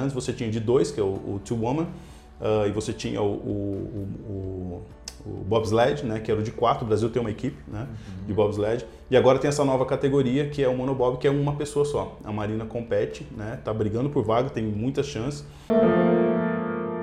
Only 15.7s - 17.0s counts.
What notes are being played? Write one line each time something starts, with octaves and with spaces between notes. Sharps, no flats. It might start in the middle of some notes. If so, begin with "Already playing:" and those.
Already playing: A3 A#3
F3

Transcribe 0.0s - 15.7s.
Antes você tinha de dois, que é o, o two woman, uh, e você tinha o, o, o o bobsled, né, que era o de quatro, o Brasil tem uma equipe né, uhum. de bobsled, e agora tem essa nova categoria que é o monobob, que é uma pessoa só. A Marina compete, né, tá brigando por vaga, tem muitas chances.